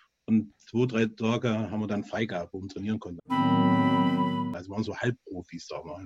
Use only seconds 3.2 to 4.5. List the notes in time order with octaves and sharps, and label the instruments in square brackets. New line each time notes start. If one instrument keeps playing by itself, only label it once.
[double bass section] A2 D#3 F#3 [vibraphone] B3 [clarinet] C4 [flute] B5